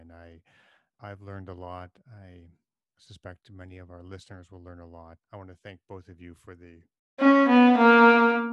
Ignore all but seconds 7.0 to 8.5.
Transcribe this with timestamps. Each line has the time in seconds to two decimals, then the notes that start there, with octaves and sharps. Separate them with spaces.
7.19 C#4
7.48 B3
7.78 A#3